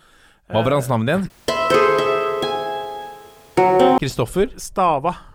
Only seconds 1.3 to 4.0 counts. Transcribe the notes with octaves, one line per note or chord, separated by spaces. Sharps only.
E5 B5 C6
G#4 A4 C5
E5
G#5
F#3
C4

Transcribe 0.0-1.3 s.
Hva var hans navn igjen?